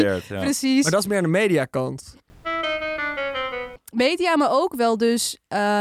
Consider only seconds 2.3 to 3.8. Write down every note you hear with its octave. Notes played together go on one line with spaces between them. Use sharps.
E4
D#4
D#4
D4
C#4
C4
B3